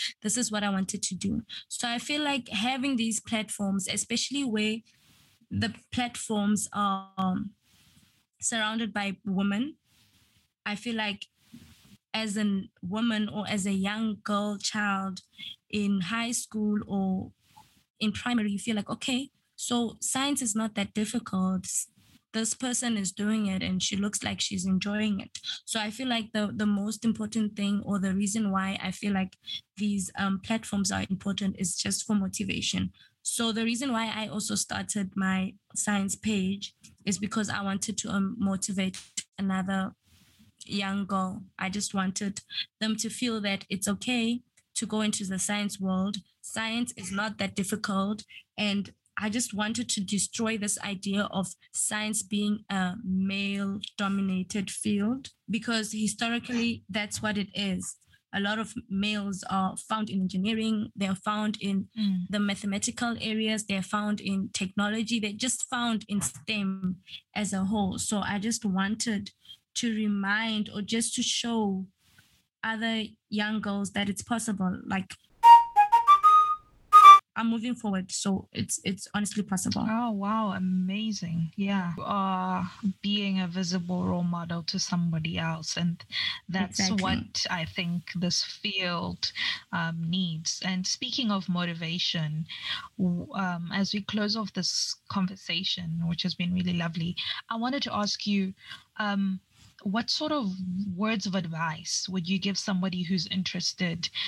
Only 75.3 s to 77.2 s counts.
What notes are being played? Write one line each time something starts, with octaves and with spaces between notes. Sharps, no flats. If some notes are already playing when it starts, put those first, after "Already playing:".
A#5
G#5
A#5
D6
D#6
D#6
D6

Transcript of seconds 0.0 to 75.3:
this is what I wanted to do. So I feel like having these platforms, especially where the platforms are um, surrounded by women, I feel like as a woman or as a young girl child in high school or in primary, you feel like, okay, so science is not that difficult. This person is doing it and she looks like she's enjoying it. So I feel like the, the most important thing or the reason why I feel like these um, platforms are important is just for motivation. So the reason why I also started my science page is because I wanted to um, motivate another young girl. I just wanted them to feel that it's okay to go into the science world. Science is not that difficult. And I just wanted to destroy this idea of science being a male dominated field because historically that's what it is. A lot of males are found in engineering, they're found in Mm. the mathematical areas, they're found in technology, they're just found in STEM as a whole. So I just wanted to remind or just to show other young girls that it's possible. Like